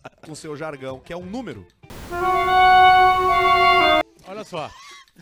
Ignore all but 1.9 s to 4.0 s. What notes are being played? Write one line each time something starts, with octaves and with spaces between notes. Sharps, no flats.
F4
F#4 F#5
F5
F#5
F5
D#4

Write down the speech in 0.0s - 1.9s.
com seu jargão, que é um número.